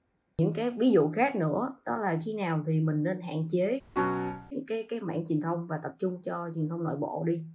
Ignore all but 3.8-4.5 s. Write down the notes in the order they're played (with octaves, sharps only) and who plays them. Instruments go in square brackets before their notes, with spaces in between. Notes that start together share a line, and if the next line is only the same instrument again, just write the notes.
[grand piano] B2 F#3 C#4 F#4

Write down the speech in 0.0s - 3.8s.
Những cái ví dụ khác nữa đó là khi nào thì mình nên hạn chế